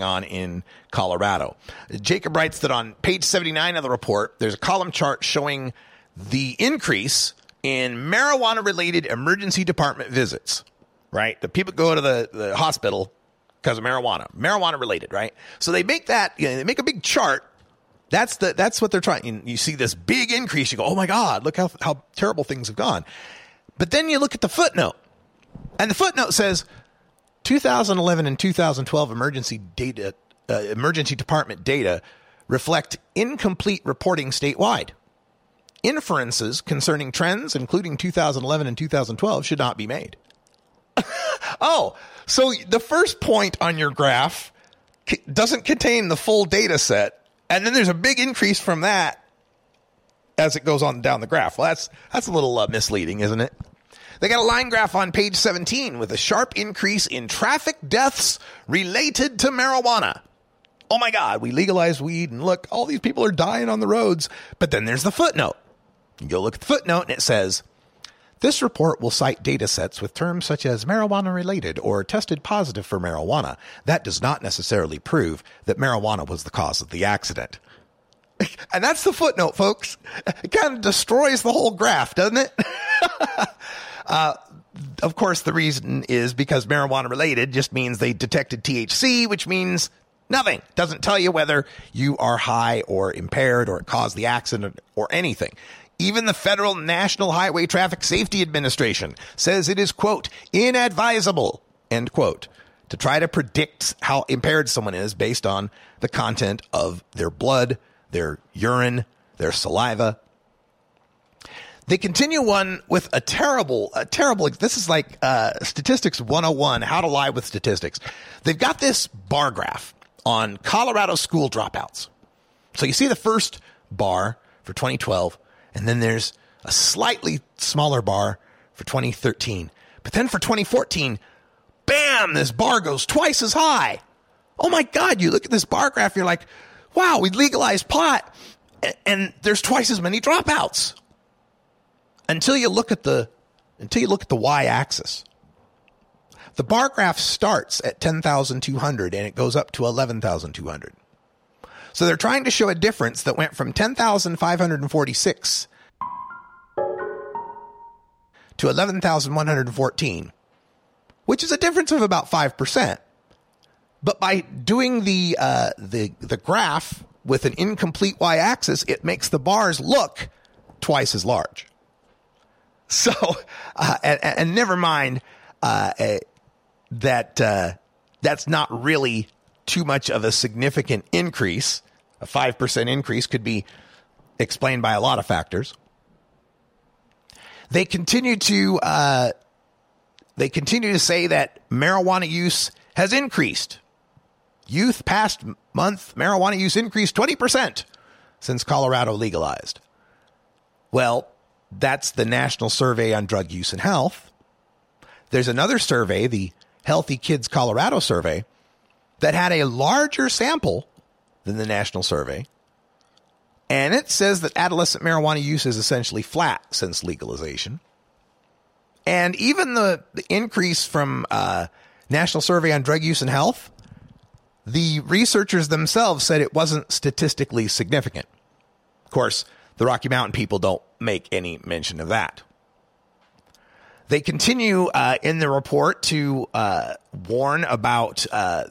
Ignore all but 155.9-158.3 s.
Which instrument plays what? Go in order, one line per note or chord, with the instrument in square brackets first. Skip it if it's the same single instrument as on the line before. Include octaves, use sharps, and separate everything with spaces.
[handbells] B5 C6
F6
F#4 A4 A#4 C#5 D5 G#5
G#4 C6 F#6 A#6
A#5